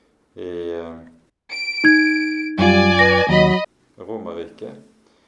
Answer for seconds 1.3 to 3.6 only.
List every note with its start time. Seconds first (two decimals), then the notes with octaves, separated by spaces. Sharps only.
1.50 D7
1.84 D#4 G#6
2.58 F#2 G3 F4 D5 G#5
2.99 B4 A#6
3.29 D#2 F#3 D#5 B5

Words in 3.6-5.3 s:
Romerriket.